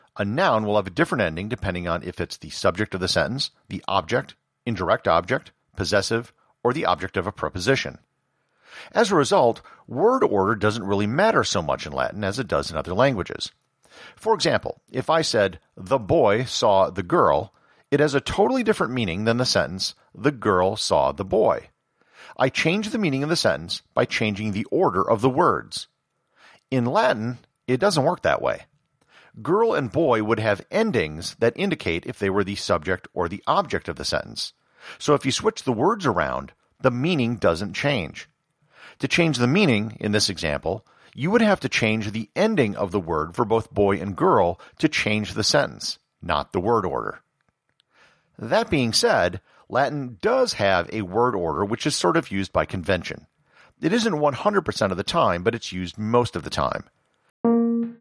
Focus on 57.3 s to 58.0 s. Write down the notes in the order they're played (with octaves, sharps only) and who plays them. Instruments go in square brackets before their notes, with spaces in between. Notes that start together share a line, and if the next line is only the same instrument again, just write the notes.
[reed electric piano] A#3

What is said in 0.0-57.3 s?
A noun will have a different ending depending on if it's the subject of the sentence, the object, indirect object, possessive, or the object of a preposition. As a result, word order doesn't really matter so much in Latin as it does in other languages. For example, if I said, the boy saw the girl, it has a totally different meaning than the sentence, the girl saw the boy. I change the meaning of the sentence by changing the order of the words. In Latin, it doesn't work that way girl and boy would have endings that indicate if they were the subject or the object of the sentence. So if you switch the words around, the meaning doesn't change. To change the meaning, in this example, you would have to change the ending of the word for both boy and girl to change the sentence, not the word order. That being said, Latin does have a word order which is sort of used by convention. It isn't 100% of the time, but it's used most of the time.